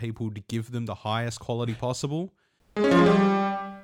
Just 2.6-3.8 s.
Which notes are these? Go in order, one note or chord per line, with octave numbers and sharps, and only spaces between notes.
G#3
C#4
F3
G#3
G3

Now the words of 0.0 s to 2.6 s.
people to give them the highest quality possible